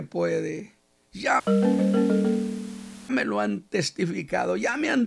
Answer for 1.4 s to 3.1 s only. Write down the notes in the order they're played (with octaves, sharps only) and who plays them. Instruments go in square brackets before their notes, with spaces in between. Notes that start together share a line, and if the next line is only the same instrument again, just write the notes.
[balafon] G3 A#4
A#3 C#4 B4
G3 C5
A#3 C#4 A#4
G3 A4
A#3 A4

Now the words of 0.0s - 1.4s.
puede. Ya